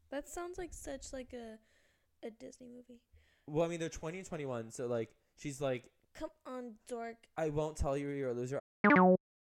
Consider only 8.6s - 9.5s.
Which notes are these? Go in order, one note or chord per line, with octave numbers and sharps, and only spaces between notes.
G#3
D4
F#3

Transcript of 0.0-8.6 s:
That sounds like such like a a Disney movie. Well, I mean, they're 20 and 21, so like she's like Come on, dork. I won't tell you you're a loser.